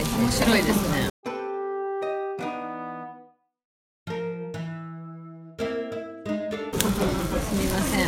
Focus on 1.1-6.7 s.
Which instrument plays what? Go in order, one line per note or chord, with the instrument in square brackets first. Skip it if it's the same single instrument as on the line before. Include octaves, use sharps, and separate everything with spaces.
[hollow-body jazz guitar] C4 A4 B4 [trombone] G4
[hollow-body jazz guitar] D#5
[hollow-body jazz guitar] E3 D4 D#4 [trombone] B3
[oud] F3 A#4
E3
A#3 C4 E4
E4
G#3 D#4
D4 A4 F5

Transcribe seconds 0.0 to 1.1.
面白いですね。